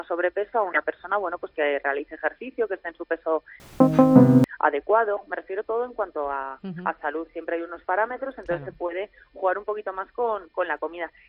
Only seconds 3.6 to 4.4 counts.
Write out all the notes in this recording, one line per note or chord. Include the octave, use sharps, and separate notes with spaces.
D#3 C4
C4
C3 B3